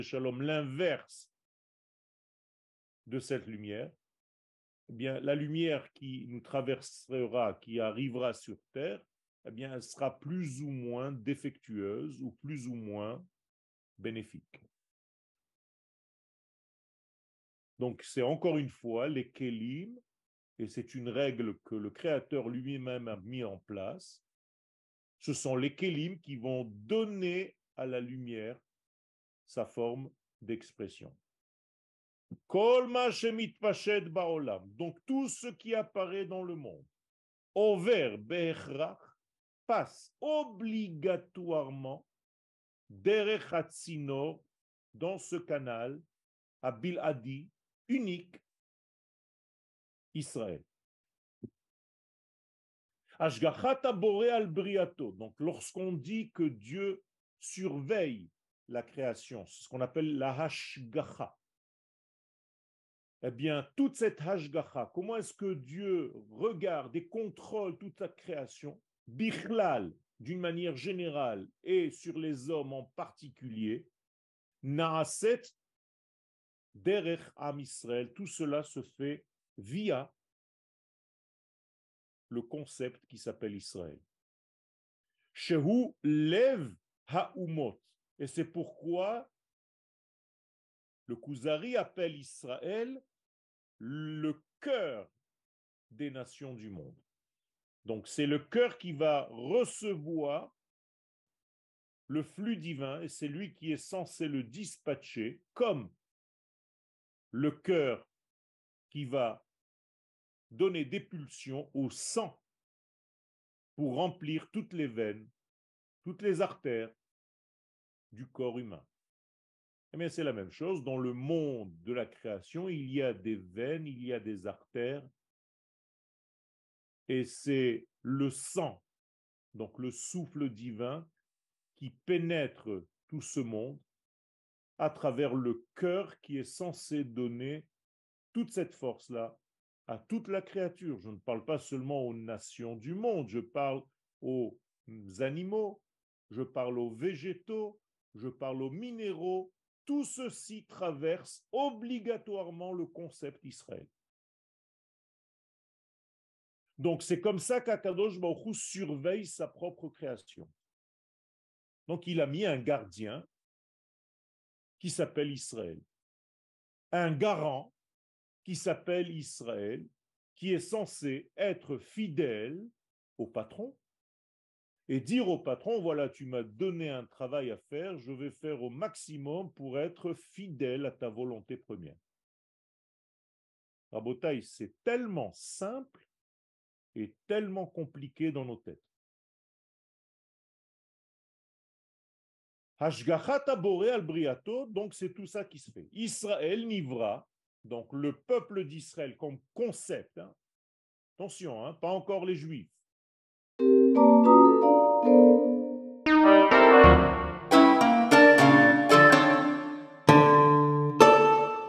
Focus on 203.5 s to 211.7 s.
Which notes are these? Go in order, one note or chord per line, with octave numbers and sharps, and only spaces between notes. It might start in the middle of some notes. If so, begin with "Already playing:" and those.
C4 G4 A#4
A#3 B4 D5 A5 A#5 D6
C#4 F4 F#4 B4 A#5 D#6
A4
D4 D5 F5 A#5
B3 D4 A4 A#4 C5 D5
D#4
G3
C4 E4 G4 A4 A#4
D4 F#4
D2 F3 F#3
G#3 C#4 E4 B4 G5
A#3
D4 A#4 D5 A5
A#2 C#3 D4 F5
D3 F3 A4 D5 G#5
D#3 C4 D4 C#5
D3
A4 D5